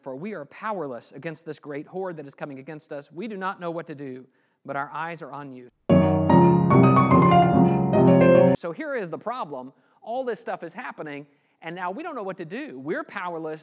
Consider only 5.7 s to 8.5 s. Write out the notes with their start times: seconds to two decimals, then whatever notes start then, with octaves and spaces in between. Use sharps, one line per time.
5.89 F#2 D#3 F#3 C#5
6.29 C#2 C#3 F3 A#5
6.70 C2 C3 F#3 C#6
6.83 D#6
6.96 C#6
7.11 D#2 C#3 F3 C6
7.22 C6
7.31 F5
7.42 F5
7.53 C#2 C#3 F#3
7.93 C#2 C3 F3 D#5
8.07 C#5
8.21 C5
8.35 C3 F#3 C#5